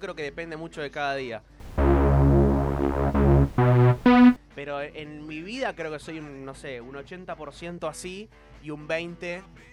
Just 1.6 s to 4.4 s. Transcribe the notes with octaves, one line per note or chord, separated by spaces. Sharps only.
C#2
C#2
B2
B3